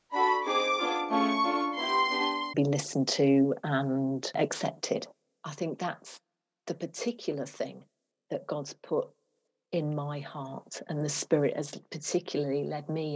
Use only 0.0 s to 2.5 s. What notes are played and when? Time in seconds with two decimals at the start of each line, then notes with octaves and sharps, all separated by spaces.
0.13 D4 F#4 A4 B5
0.46 C4 D#4 G#4 D6
0.78 B3 D4 F4 G#4
1.11 A3 C#4 F4 G#4 C#6
1.44 D4 F4 A4
1.76 B3 E4 G4 C6
2.10 B3 D4 G4